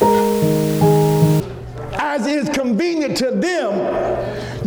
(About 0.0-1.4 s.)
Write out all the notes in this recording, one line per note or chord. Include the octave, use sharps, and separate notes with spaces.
G#3 A#4 A#5
D#3
D#3 G#4 G#5
D#3